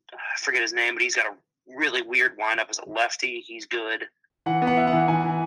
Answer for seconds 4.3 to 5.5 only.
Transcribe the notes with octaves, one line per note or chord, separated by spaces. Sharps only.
E3 F#5
B3
F#5
E4
F#5
E3
E3 G#5
E3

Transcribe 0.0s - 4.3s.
I forget his name, but he's got a really weird windup as a lefty. He's good.